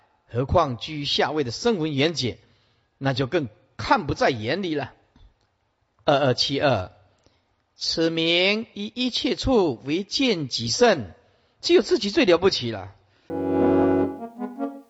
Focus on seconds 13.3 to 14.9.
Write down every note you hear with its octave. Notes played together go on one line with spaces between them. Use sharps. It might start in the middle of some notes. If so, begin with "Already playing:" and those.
Already playing: F#2 E3
G#3 B3
A#3
G#3
A#3
G#3 B3
A#3 C#4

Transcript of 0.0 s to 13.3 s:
何况居下位的声闻缘解，那就更看不在眼里了。二二七二，此名以一切处为见己胜，只有自己最了不起了